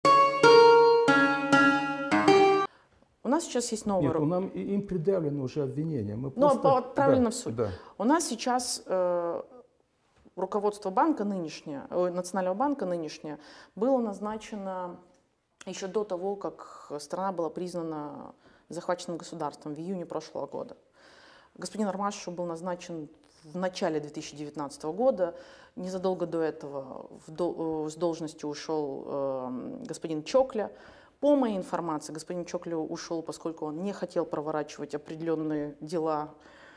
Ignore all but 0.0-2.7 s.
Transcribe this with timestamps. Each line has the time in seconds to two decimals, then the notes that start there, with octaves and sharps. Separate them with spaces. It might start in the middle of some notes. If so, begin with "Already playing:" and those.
0.05 C#5
0.43 A#4
1.08 C#4
1.52 C#4
2.11 G#2
2.28 G4